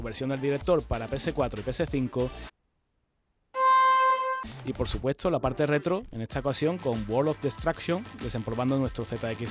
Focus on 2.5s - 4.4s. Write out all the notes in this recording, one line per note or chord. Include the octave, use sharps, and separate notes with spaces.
C5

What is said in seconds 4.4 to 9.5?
y por supuesto la parte retro, en esta ocasión con World of Destruction, desempolvando nuestro ZX